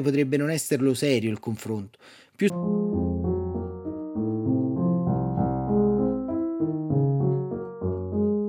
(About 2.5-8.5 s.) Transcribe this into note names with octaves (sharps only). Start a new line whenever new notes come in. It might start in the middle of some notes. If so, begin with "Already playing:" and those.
Already playing: F3
G#3
F2
F#3
A#3
D#4
A2
C3
F3
C2
C2
G#3
C4
E4
D#3
C#3
F#3
A#3
F#2
G#3